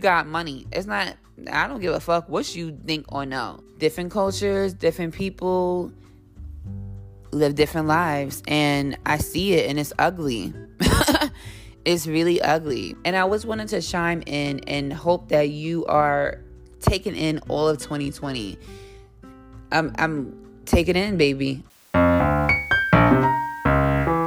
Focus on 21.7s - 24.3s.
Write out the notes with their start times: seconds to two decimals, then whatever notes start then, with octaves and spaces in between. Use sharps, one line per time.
21.94 F2
22.20 D2
22.49 C#7
22.71 G6
22.93 A#1
23.11 C3
23.23 A#5
23.65 C#2
24.07 E3